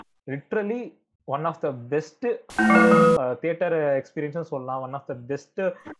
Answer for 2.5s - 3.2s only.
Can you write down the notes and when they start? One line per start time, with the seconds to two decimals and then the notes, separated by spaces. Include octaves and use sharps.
2.59 A3 E4
2.70 F#3
2.75 G#3 B4
2.91 E3 B4